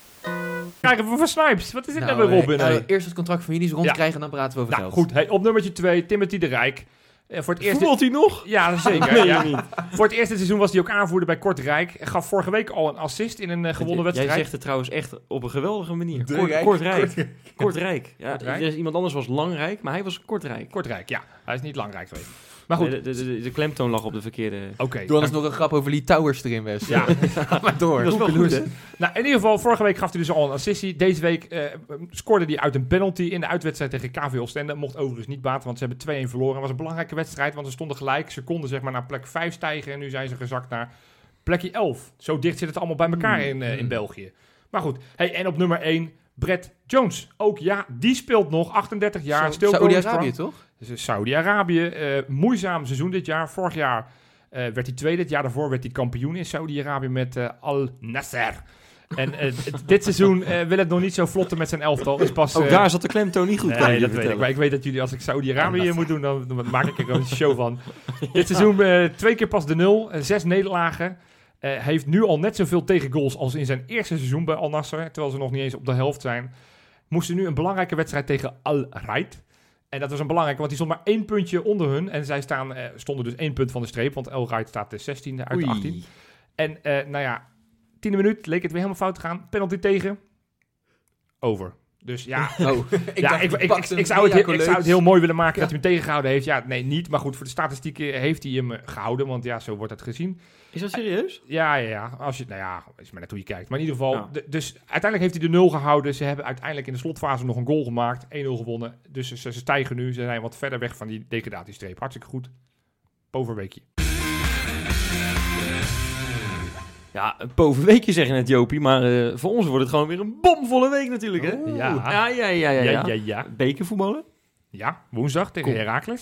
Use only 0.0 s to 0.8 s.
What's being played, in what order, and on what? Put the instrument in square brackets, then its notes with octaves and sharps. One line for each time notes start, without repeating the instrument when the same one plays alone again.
[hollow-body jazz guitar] F3 D#5 [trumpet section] B4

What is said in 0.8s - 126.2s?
krijgen we voor Snipes? Wat is dit nou, Nou, weer, Robin? eh, eh, eerst het contract van jullie eens rondkrijgen en dan praten we over nou, geld. goed. Hey, op nummertje 2, Timothy de Rijk. Eh, voor het eerste... Voetbalt hij nog? Ja, zeker. Nee, ja. niet. Voor het eerste seizoen was hij ook aanvoerder bij Kortrijk. Gaf vorige week al een assist in een eh, gewonnen Jij wedstrijd. zegt het trouwens echt op een geweldige manier. De Kort, Rijk. Kortrijk. Kortrijk. Ja, Kortrijk? dus iemand anders was Langrijk, maar hij was Kortrijk. Kortrijk, ja. Hij is niet belangrijk geweest. Maar goed, de, de, de, de klemtoon lag op de verkeerde... oké. Doe anders nog een grap over Lee Towers erin, Wes. Ja, Ga maar door. Dat is wel goed, hè? Nou, in ieder geval, vorige week gaf hij dus al een assistie. Deze week eh, scoorde hij uit een penalty in de uitwedstrijd tegen KV Oostende. Mocht overigens niet baten, want ze hebben 2-1 verloren. Het was een belangrijke wedstrijd, want ze stonden gelijk. Ze konden zeg maar naar plek 5 stijgen en nu zijn ze gezakt naar plekje 11. Zo dicht zit het allemaal bij elkaar in, eh, in België. Maar goed, hey, en op nummer 1, Brett Jones. Ook ja, die speelt nog, 38 jaar. going Saudi-Arabië, toch? Dus in Saudi-Arabië. eh, moeizaam seizoen dit jaar. Vorig jaar eh, werd hij tweede. Het jaar daarvoor werd hij kampioen in Saudi-Arabië met eh, Al Nasser. En eh, dit seizoen eh, wil het nog niet zo vlotten met zijn elftal. Is pas, Ook eh, daar zat de klemtoon niet goed, Nee, dat weet ik. Maar ik weet dat jullie, als ik Saudi-Arabië moet doen, dan, dan maak ik er een show van. Dit seizoen eh, twee keer pas de nul, eh, zes nederlagen. Eh, Hij heeft nu al net zoveel tegengoals als in zijn eerste seizoen bij Al Nassr, terwijl ze nog niet eens op de helft zijn. Moesten nu een belangrijke wedstrijd tegen Al Raid. En dat was een belangrijke, want die stond maar één puntje onder hun. En zij staan, eh, stonden dus één punt van de streep, want Al Raid staat de 16e uit de 18. Oei. En eh, nou ja, tiende minuut leek het weer helemaal fout te gaan. Penalty tegen. Over. Dus ja, Oh, ik ja, dacht, ik, ik, ik, zou het, heel- ik zou het heel mooi willen maken dat hij hem tegengehouden heeft. Ja, nee, niet. Maar goed, voor de statistieken heeft hij hem eh, gehouden. Want ja, zo wordt het gezien. Is dat serieus? Ja, ja, ja. Als je, nou ja, is maar net hoe je kijkt. Maar in ieder geval, Ja. de- dus uiteindelijk heeft hij de nul gehouden. Ze hebben uiteindelijk in de slotfase nog een goal gemaakt. 1-0 gewonnen. Dus ze, ze stijgen nu. Ze zijn wat verder weg van die degradatiestreep. Hartstikke goed. Poverweekje. Ja, een bovenweekje zeggen net Jopie, maar eh, voor ons wordt het gewoon weer een bomvolle week natuurlijk, hè? Ja. Ja, ja, ja, ja. Ja, ja, ja, ja. Bekervoetballen, Ja, woensdag tegen Heracles.